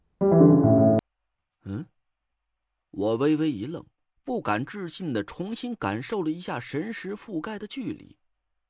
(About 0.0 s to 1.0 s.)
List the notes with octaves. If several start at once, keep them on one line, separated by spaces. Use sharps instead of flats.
G3
E3
D3
C#3
A2
A2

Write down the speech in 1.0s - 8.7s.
嗯，我微微一愣，不敢置信的重新感受了一下神识覆盖的距离。